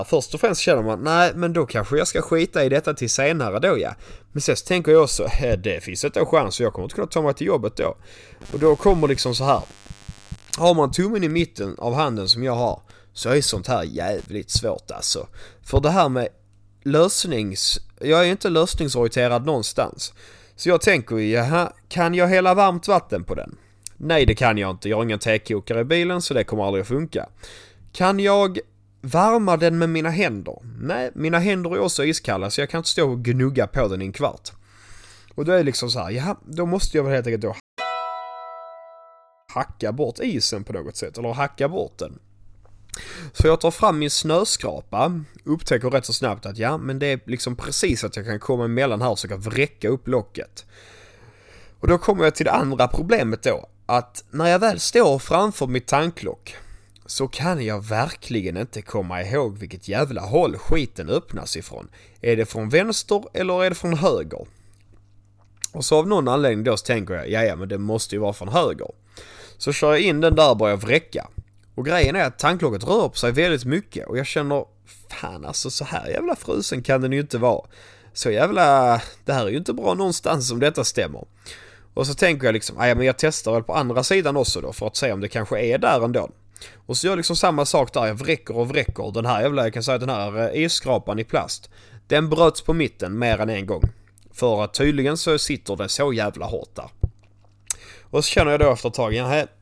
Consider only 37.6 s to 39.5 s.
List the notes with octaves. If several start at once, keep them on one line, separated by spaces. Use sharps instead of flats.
B4 E5 F#5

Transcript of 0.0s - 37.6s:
Först och främst känner man nej men då kanske jag ska skita i detta till senare då ja. Men sen så tänker jag också det finns inte en chans och jag kommer inte kunna ta mig till jobbet då. Och då kommer liksom så här. Har man tummen i mitten av handen som jag har så är sånt här jävligt svårt alltså. För det här med lösnings... Jag är inte lösningsorienterad någonstans. Så jag tänker jaha, kan jag hälla varmt vatten på den? Nej, det kan jag inte. Jag har ingen tekokare i bilen så det kommer aldrig att funka. Kan jag Värma den med mina händer? Nej, mina händer är också iskalla så jag kan inte stå och gnugga på den i en kvart. Och då är det liksom så här, ja, då måste jag väl helt enkelt då